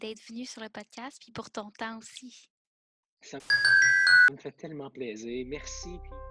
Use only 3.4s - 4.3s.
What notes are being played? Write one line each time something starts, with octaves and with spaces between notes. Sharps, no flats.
G#6
G6
B6
F#6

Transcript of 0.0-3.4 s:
d'être venu sur le podcast puis pour ton temps aussi. Ça